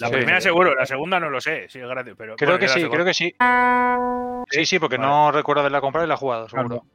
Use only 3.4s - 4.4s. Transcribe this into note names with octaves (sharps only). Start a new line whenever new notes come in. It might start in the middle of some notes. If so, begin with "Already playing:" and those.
Already playing: B3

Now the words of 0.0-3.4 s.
La primera seguro, la segunda no lo sé, si es gratis, pero. Creo bueno, que sí, creo que sí.